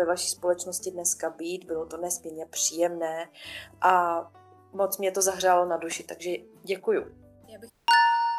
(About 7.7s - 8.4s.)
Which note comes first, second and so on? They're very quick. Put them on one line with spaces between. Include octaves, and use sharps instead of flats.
A#5 F#6 A6